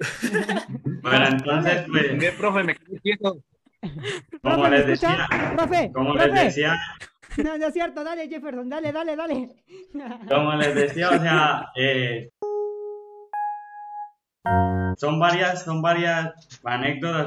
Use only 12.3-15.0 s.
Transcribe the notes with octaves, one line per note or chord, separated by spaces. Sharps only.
G#4
G#5
F#2 F5 A#5 G6